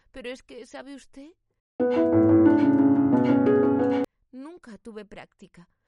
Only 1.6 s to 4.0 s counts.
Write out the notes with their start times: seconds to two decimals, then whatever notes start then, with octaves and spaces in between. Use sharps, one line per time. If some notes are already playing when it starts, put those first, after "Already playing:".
1.80 B3
1.96 E4
2.12 A2
2.29 A2
2.45 D4
2.62 C#3
2.79 C#3
2.96 C#3
3.13 B2
3.29 C#4
3.46 G#4
3.63 C#4
3.79 B3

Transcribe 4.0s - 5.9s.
Nunca tuve práctica.